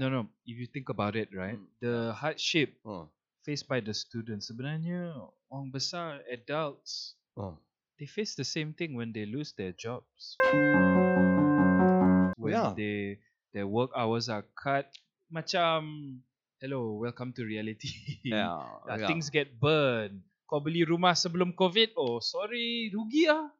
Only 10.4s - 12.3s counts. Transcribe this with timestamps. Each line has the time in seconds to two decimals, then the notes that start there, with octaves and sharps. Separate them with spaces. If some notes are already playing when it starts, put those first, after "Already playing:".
Already playing: C5
10.53 D3
10.74 F#2
10.95 F#3
11.16 F#2
11.37 D3
11.58 F#2
11.79 F#3
12.01 F#2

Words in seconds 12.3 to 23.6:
When yeah. they their work hours are cut. Macam hello, welcome to reality. Yeah. Uh, yeah. Things get burned. Kau beli rumah sebelum COVID, oh sorry, rugi ah.